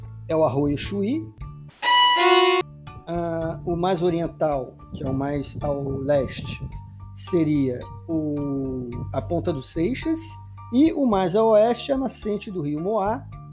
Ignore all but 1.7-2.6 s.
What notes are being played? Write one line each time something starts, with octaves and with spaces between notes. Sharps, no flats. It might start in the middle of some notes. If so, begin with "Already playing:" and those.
B5
F4 F#4